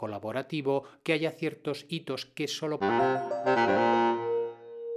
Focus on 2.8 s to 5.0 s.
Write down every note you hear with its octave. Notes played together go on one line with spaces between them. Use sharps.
G2
A#2
C3 F5
F5
D5
C3 D5
A#2
G2 C5
A#2
A#4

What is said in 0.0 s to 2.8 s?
colaborativo, que haya ciertos hitos que solo